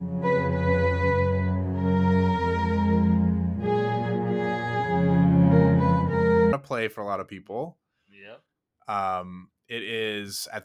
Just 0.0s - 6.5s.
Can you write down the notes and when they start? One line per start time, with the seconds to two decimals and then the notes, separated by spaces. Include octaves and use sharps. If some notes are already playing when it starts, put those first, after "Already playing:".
Already playing: F2 C#3 F#3
0.24 B4
0.53 B4
1.16 F#2 C#3 F#3
1.77 A#4
2.39 F2 F3 G#3
3.62 A#2 F#3 G#4
4.24 G#4
4.86 F2 C#3 F3 G#3
5.48 A#4
5.78 B4
6.10 F2 F3 G#3 A#4